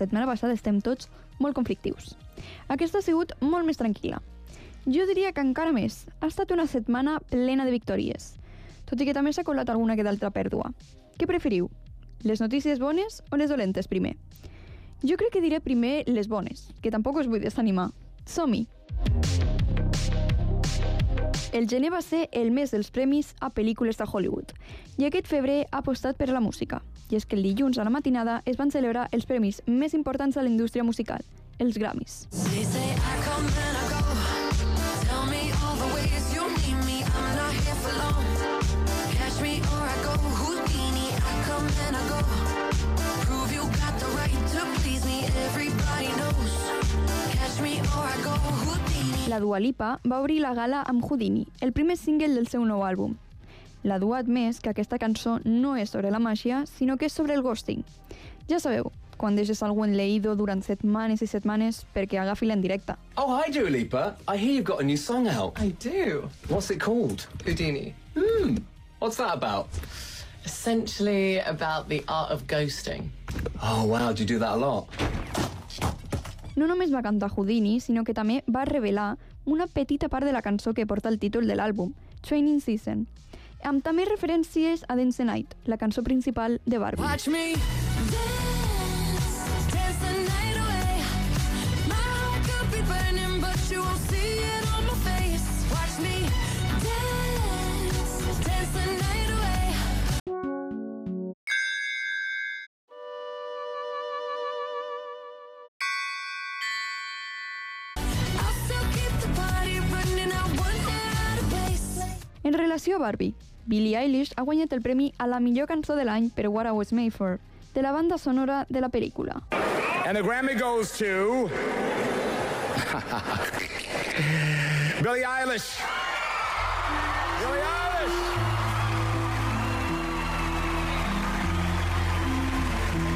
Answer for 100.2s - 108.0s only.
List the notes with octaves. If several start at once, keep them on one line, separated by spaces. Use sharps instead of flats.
F#4
C#4
A3
F#3
G6 G#6 C7 C#7
B4 D5
C#6 F#6 G6 B6 C#7 D7
A6 B6 G7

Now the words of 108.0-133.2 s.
I'll still keep the party running. I wouldn't get out of place. En relació a Barbie, Billie Eilish ha guanyat el premi a la millor cançó de l'any per What I Was Made For, de la banda sonora de la pel·lícula. And the Grammy goes to Billie Eilish.